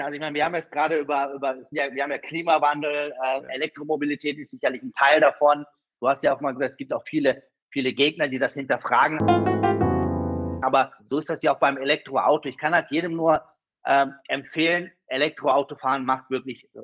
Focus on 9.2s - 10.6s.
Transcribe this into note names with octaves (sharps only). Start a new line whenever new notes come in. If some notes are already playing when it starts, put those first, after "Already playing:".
Already playing: G#2 E3 A3 C4
F4
F#4
F4 G4
F2 C#3 E3 G3 B3 F#4